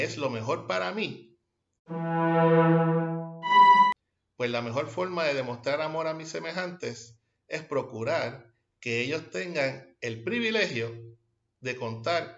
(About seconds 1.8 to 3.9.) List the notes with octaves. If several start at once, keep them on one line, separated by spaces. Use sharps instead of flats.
E3
B5